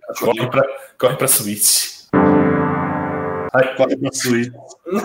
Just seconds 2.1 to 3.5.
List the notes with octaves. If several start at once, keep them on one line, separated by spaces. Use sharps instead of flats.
G1 F2 D3 G3 D4